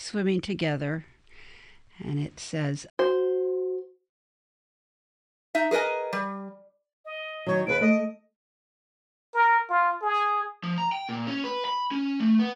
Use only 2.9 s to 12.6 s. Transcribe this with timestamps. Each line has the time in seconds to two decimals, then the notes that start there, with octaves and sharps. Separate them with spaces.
2.99 F#4 C5
5.55 D#4 E5
5.71 G#4 A#4 B4 D#5 G#5
6.13 G3
7.05 D#5
7.46 D#3 F#3 C#5
7.67 D#2 G#4 B4 D7
7.81 A3 D#5
9.34 A#4
9.70 F4
10.02 G#4
10.63 F3
10.78 A#5
10.92 G5
11.09 A#2
11.27 C#4
11.44 B4
11.65 B5
11.91 C#4
12.20 A3
12.39 B3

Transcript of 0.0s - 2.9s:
swimming together, and it says